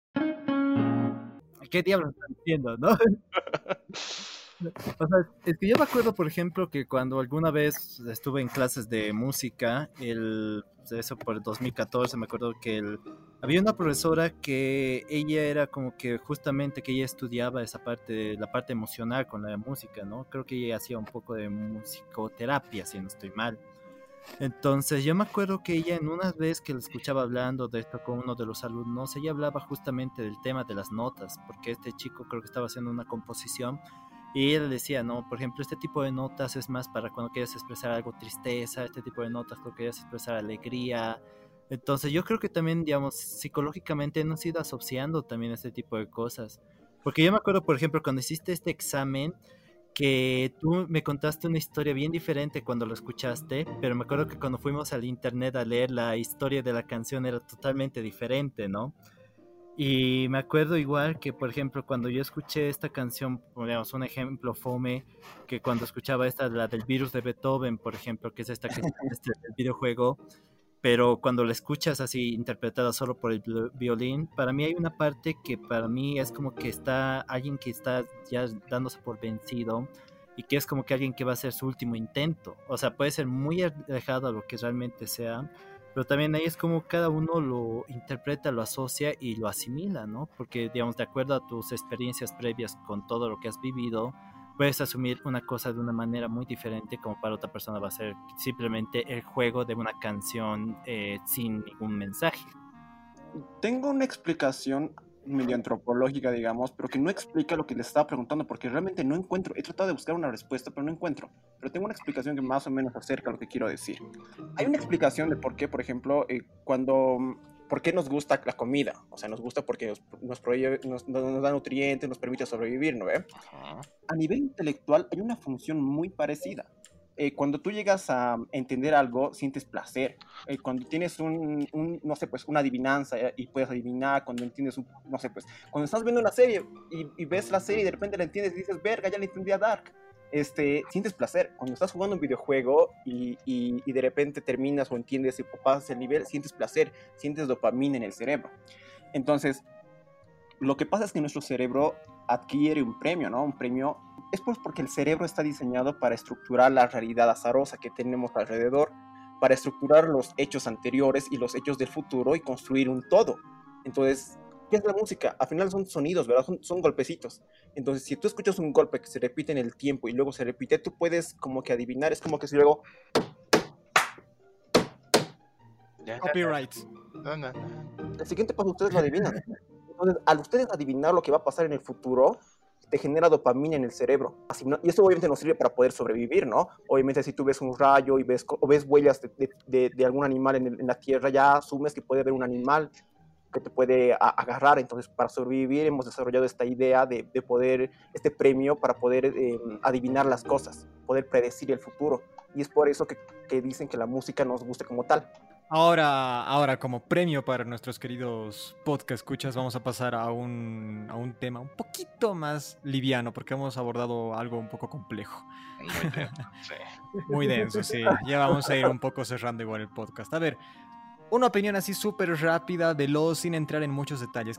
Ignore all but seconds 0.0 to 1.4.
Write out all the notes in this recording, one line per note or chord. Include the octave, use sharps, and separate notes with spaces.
C#4
D#4
C#4
A#2 G#3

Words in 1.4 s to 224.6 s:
¿qué diablos están diciendo, no? O sea, es que yo me acuerdo, por ejemplo, que cuando alguna vez estuve en clases de música, el, eso por el 2014, me acuerdo que el, había una profesora que ella era como que justamente que ella estudiaba esa parte, la parte emocional con la música, ¿no? Creo que ella hacía un poco de musicoterapia, si no estoy mal. Entonces yo me acuerdo que ella en una vez que la escuchaba hablando de esto con uno de los alumnos, ella hablaba justamente del tema de las notas, porque este chico creo que estaba haciendo una composición y ella decía, no, por ejemplo, este tipo de notas es más para cuando quieres expresar algo tristeza, este tipo de notas cuando quieres expresar alegría. Entonces yo creo que también, digamos, psicológicamente hemos ido asociando también este tipo de cosas. Porque yo me acuerdo, por ejemplo, cuando hiciste este examen, que tú me contaste una historia bien diferente cuando lo escuchaste, pero me acuerdo que cuando fuimos al internet a leer la historia de la canción era totalmente diferente, ¿no? Y me acuerdo igual que, por ejemplo, cuando yo escuché esta canción, digamos, un ejemplo fome, que cuando escuchaba esta, la del virus de Beethoven, por ejemplo, que es esta que este, el videojuego, pero cuando la escuchas así interpretada solo por el violín, para mí hay una parte que para mí es como que está alguien que está ya dándose por vencido y que es como que alguien que va a hacer su último intento. O sea, puede ser muy alejado a lo que realmente sea, pero también ahí es como cada uno lo interpreta, lo asocia y lo asimila, ¿no? Porque, digamos, de acuerdo a tus experiencias previas con todo lo que has vivido, puedes asumir una cosa de una manera muy diferente como para otra persona va a ser simplemente el juego de una canción eh, sin ningún mensaje. Tengo una explicación medio antropológica, digamos, pero que no explica lo que les estaba preguntando, porque realmente no encuentro, he tratado de buscar una respuesta, pero no encuentro. Pero tengo una explicación que más o menos acerca lo que quiero decir. Hay una explicación de por qué, por ejemplo, eh, cuando, por qué nos gusta la comida. O sea, nos gusta porque nos, nos, nos, da nutrientes, nos permite sobrevivir, ¿no ve? A nivel intelectual hay una función muy parecida. Eh, cuando tú llegas a entender algo, sientes placer. Eh, cuando tienes un, no sé, pues una adivinanza eh, y puedes adivinar, cuando entiendes, un, no sé, pues, cuando estás viendo una serie y, ves la serie y de repente la entiendes y dices, verga, ya la entendí a Dark. Este, sientes placer. Cuando estás jugando un videojuego y, y, de repente terminas o entiendes y pasas el nivel, sientes placer, sientes dopamina en el cerebro. Entonces, lo que pasa es que nuestro cerebro adquiere un premio, ¿no? Un premio es pues porque el cerebro está diseñado para estructurar la realidad azarosa que tenemos alrededor, para estructurar los hechos anteriores y los hechos del futuro y construir un todo. Entonces, ¿qué es la música? Al final son sonidos, ¿verdad? Son, golpecitos. Entonces, si tú escuchas un golpe que se repite en el tiempo y luego se repite, tú puedes como que adivinar, es como que si luego... Copyright. El siguiente paso ustedes lo adivinan. Entonces, al ustedes adivinar lo que va a pasar en el futuro, te genera dopamina en el cerebro. Así, Y esto obviamente nos sirve para poder sobrevivir, ¿no? Obviamente si tú ves un rayo y ves, o ves huellas de, de, algún animal en, la tierra, ya asumes que puede haber un animal que te puede agarrar. Entonces, para sobrevivir hemos desarrollado esta idea de, poder, este premio para poder em, adivinar las cosas, poder predecir el futuro. Y es por eso que, que dicen que la música nos gusta como tal. Ahora, ahora, como premio para nuestros queridos podcast escuchas, vamos a pasar a un, a un tema un poquito más liviano, porque hemos abordado algo un poco complejo. Muy denso, sí. Muy denso, sí. Ya vamos a ir un poco cerrando igual el podcast. A ver, una opinión así súper rápida, de veloz, sin entrar en muchos detalles.